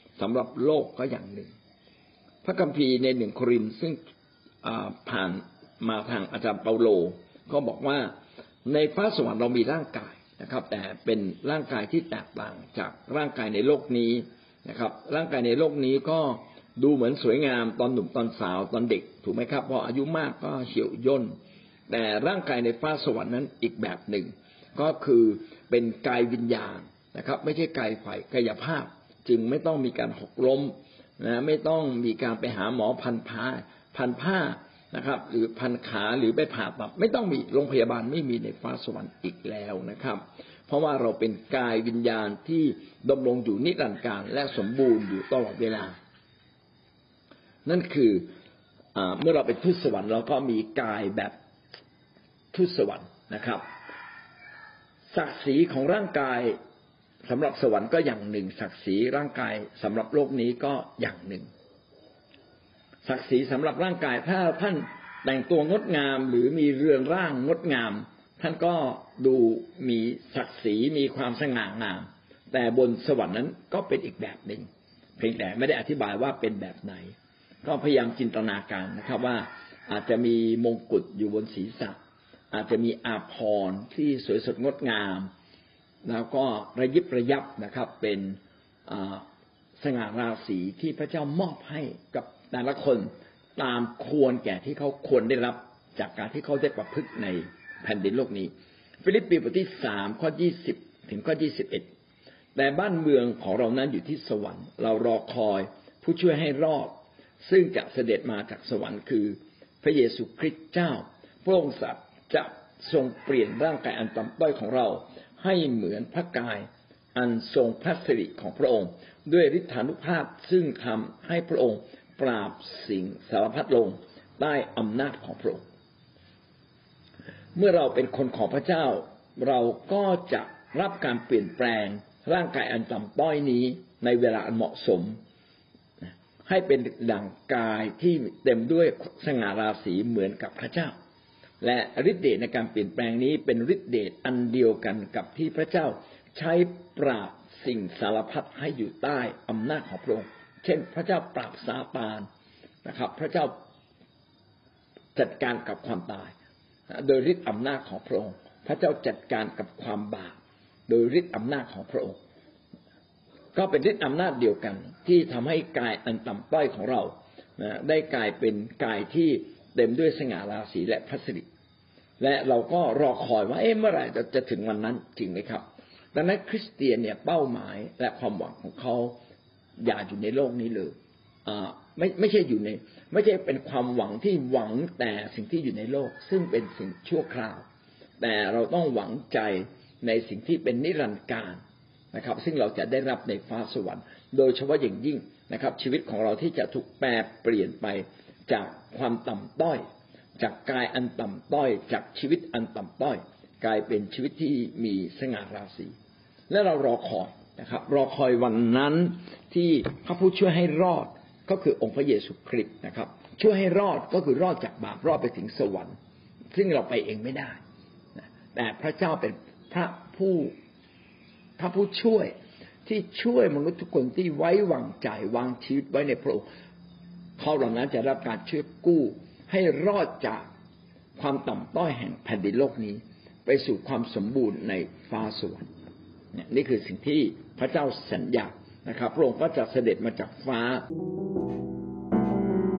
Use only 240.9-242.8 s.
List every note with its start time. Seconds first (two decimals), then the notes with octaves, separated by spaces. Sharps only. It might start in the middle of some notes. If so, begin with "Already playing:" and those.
Already playing: F#2 D#3 E3
240.98 F#3
241.17 G3
241.36 C2 B2
242.12 C2 A3
242.15 B2
242.31 G3
242.50 F#3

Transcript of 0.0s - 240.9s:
สำหรับโลกก็อย่างหนึ่งพระคัมภีร์ในหนึ่งโครินซึ่งผ่านมาทางอาจารย์เปาโลก็บอกว่าในฟ้าสวรรค์เรามีร่างกายนะครับ แต่เป็นร่างกายที่แตกต่างจากร่างกายในโลกนี้นะครับ ร่างกายในโลกนี้ก็ดูเหมือนสวยงามตอนหนุ่มตอนสาวตอนเด็ก ถูกไหมครับพออายุมากก็เหี่ยวย่นแต่ร่างกายในฟ้าสวรรค์นั้นอีกแบบหนึ่งก็คือเป็นกายวิญญาณนะครับ ไม่ใช่กายฝ่ายกายภาพจึงไม่ต้องมีการหกล้มนะไม่ต้องมีการไปหาหมอพันผ้าพันผ้านะครับ หรือพันขาหรือไปผ่าตัดไม่ต้องมีโรงพยาบาลไม่มีในฟ้าสวรรค์อีกแล้วนะครับเพราะว่าเราเป็นกายวิญญาณที่ดำรงอยู่นิรันดร์การและสมบูรณ์อยู่ตลอดเวลานั่นคืออเมื่อเราเป็นทูตสวรรค์เราก็มีกายแบบทูตสวรรค์นะครับศักดิ์ศรีของร่างกายสำหรับสวรรค์ก็อย่างหนึ่ง ศักดิ์ศรีร่างกายสำหรับโลกนี้ก็อย่างหนึ่งศักดิ์ศรีสำหรับร่างกายถ้าท่านแต่งตัวงดงามหรือมีเรือนร่างงดงามท่านก็ดูมีศักดิ์ศรีมีความสง่างามแต่บนสวรรค์นั้นก็เป็นอีกแบบหนึ่งเพียงแต่ไม่ได้อธิบายว่าเป็นแบบไหนก็พยายามจินตนาการนะครับ ว่าอาจจะมีมงกุฎอยู่บนศีรษะอาจจะมีอาภรณ์ที่สวยสดงดงามแล้วก็ระยิบระยับนะครับ เป็นสง่าราศีที่พระเจ้ามอบให้กับแต่ละคนตามควรแก่ที่เขาควรได้รับจากการที่เขาได้ประพฤติในแผ่นดินโลกนี้ฟิลิปปีบทที่สามข้อยี่สิบถึงข้อยี่สิบเอ็ดแต่บ้านเมืองของเรานั้นอยู่ที่สวรรค์ เรารอคอยผู้ช่วยให้รอดซึ่งจะเสด็จมาจากสวรรค์คือพระเยซูคริสต์เจ้าพระองค์สัตว์จะทรงเปลี่ยนร่างกายอันต่ำต้อยของเราให้เหมือนพระกายอันทรงพระสิริของพระองค์ด้วยฤทธานุภาพซึ่งทำให้พระองค์ปราบสิ่งสารพัดลงได้อำนาจของพระองค์เมื่อเราเป็นคนของพระเจ้าเราก็จะรับการเปลี่ยนแปลงร่างกายอันต่ำต้อยนี้ในเวลาอันเหมาะสมให้เป็นดั่งกายที่เต็มด้วยสง่าราศีเหมือนกับพระเจ้าและฤทธิเดชในการเปลี่ยนแปลงนี้เป็นฤทธิเดชอันเดียวกันกับที่พระเจ้าใช้ปราบสิ่งสารพัดให้อยู่ใต้อำนาจของพระองค์เช่น พระเจ้าปราบซาตานนะครับ พระเจ้าจัดการกับความตายโดยฤทธิอำนาจของพระองค์พระเจ้าจัดการกับความบาปโดยฤทธิอำนาจของพระองค์ก็เป็นฤทธิอำนาจเดียวกันที่ทำให้กายอันต่ำต้อยของเรานะได้กลายเป็นกายที่เต็มด้วยสง่าราศีและพระสิริและเราก็รอคอยว่าเอ๊ะเมื่อไหร่จะจะถึงวันนั้นจริงไหมครับดังนั้นคริสเตียนเนี่ยเป้าหมายและความหวังของเขาอย่าอยู่ในโลกนี้เลยอ่าไม่ไม่ใช่อยู่ในไม่ใช่เป็นความหวังที่หวังแต่สิ่งที่อยู่ในโลก ซึ่งเป็นสิ่งชั่วคราวแต่เราต้องหวังใจในสิ่งที่เป็นนิรันดร์การนะครับ ซึ่งเราจะได้รับในฟ้าสวรรค์โดยเฉพาะอย่างยิ่งนะครับ ชีวิตของเราที่จะถูกแปรเปลี่ยนไปจากความต่ำต้อยจากกายอันต่ำต้อย จากชีวิตอันต่ำต้อยกลายเป็นชีวิตที่มีสง่าราศีและเรารอคอยนะครับ รอคอยวันนั้นที่พระผู้ช่วยให้รอดก็คือองค์พระเยซูคริสต์นะครับช่วยให้รอดก็คือรอดจากบาปรอดไปถึงสวรรค์ซึ่งเราไปเองไม่ได้แต่พระเจ้าเป็นพระผู้พระผู้ช่วยที่ช่วยมนุษย์ทุกคนที่ไว้วางใจวางชีวิตไว้ในพระองค์เขาเหล่านั้นจะรับการช่วยกู้ให้รอดจากความต่ำต้อยแห่งแผ่นดินโลกนี้ไปสู่ความสมบูรณ์ในฟ้าสวรรค์นี่คือสิ่งที่พระเจ้าสัญญานะครับพระองค์ก็จะเสด็จมาจากฟ้า